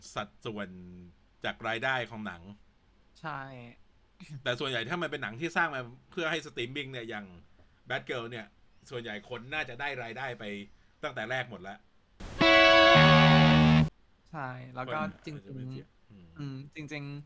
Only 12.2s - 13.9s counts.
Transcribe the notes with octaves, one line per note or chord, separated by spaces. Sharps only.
E4 C#5 F#5
D#2